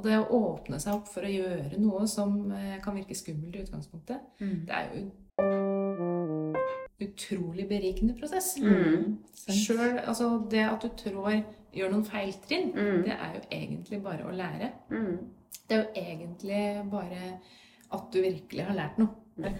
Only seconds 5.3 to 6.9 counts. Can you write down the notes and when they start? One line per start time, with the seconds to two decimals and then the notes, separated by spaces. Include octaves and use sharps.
5.39 G3 D5
5.97 F3
6.26 D#3
6.54 C5